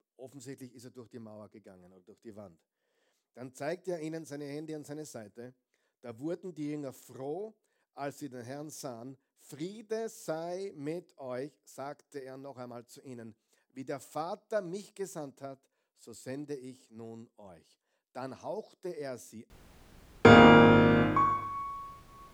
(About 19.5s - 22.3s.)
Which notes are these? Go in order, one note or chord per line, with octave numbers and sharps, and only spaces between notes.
G#1 A#2 A#3 D#4
C#6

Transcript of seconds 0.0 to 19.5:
Offensichtlich ist er durch die Mauer gegangen oder durch die Wand. Dann zeigte er ihnen seine Hände an seine Seite. Da wurden die Jünger froh, als sie den Herrn sahen. Friede sei mit euch, sagte er noch einmal zu ihnen. Wie der Vater mich gesandt hat, so sende ich nun euch. Dann hauchte er sie